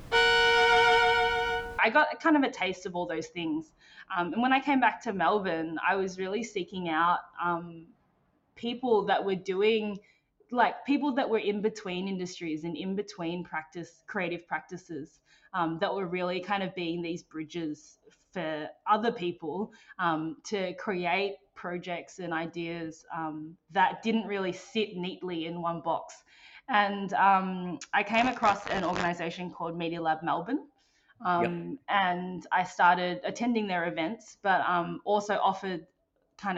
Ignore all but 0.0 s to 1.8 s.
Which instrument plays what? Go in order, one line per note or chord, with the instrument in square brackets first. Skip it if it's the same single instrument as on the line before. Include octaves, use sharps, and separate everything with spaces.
[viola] A#4 F#5